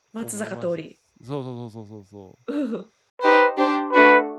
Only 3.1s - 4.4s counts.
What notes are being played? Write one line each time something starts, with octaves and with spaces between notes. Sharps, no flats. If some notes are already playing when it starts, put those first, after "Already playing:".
D#4 G4 B4 C5
D4 G4 C5
A3 D4 F#4 B4